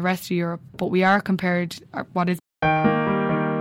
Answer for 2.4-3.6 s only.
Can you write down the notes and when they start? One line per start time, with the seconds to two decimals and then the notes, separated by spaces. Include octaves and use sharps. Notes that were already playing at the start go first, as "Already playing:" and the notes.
2.62 D#3 G5
2.84 A#3
3.07 G3
3.29 D#3